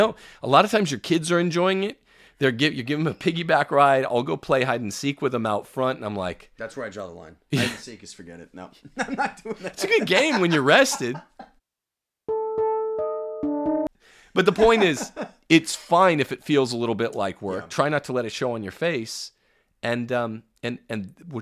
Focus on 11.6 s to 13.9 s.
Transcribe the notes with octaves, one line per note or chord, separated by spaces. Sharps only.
A4
A4
D#5
D4
D#4